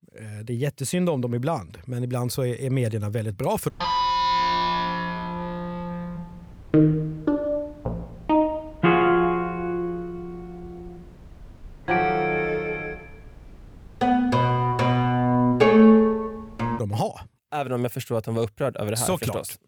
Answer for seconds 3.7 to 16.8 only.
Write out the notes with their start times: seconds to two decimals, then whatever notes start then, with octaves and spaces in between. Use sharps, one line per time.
3.80 F3 B5
6.74 D#3
7.27 D4
7.85 A#1
8.29 D#4
8.83 F3 F4 F#4 G#4
11.88 D#3 F3 F#3 G4 A4 G#6 D7
14.01 B3
14.32 B2
14.79 B2
15.60 A3 G#4 C#5
16.59 A#2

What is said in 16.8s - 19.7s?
dem att ha. Även om jag förstår att hon var upprörd över det här Såklart, förstås.